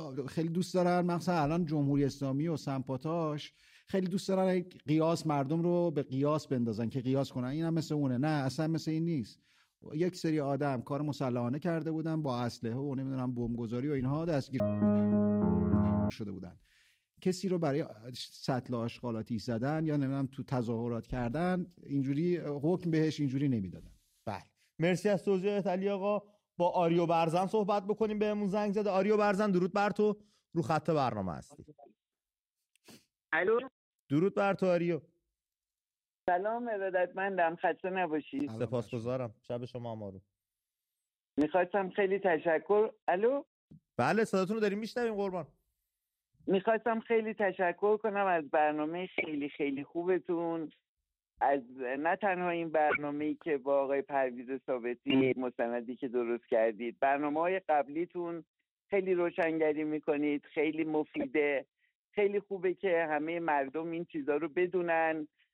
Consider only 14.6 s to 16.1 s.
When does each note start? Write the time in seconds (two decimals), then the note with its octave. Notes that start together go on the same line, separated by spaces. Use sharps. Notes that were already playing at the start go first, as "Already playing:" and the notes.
Already playing: G#2 D#5
14.82 G#3
15.12 G#3
15.42 F2
15.72 G#2